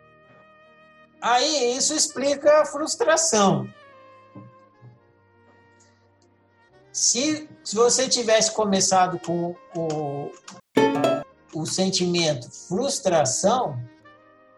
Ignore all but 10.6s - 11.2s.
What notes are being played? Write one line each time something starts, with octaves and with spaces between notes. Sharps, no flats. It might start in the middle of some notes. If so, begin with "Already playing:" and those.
C#4 A4
D3
E5